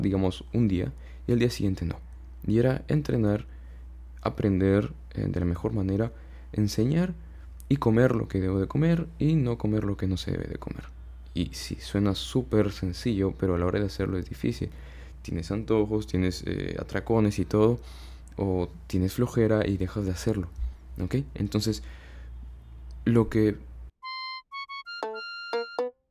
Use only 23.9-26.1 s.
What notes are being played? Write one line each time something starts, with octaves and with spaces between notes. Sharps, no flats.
C6
C#6
C#6
F6
A3
F6
A#3
B3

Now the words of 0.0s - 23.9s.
digamos, un día y el día siguiente no. Y era entrenar, aprender eh, de la mejor manera, enseñar y comer lo que debo de comer y no comer lo que no se debe de comer. Y sí, suena súper sencillo, pero a la hora de hacerlo es difícil. Tienes antojos, tienes eh, atracones y todo, o tienes flojera y dejas de hacerlo. ¿Ok? Entonces, lo que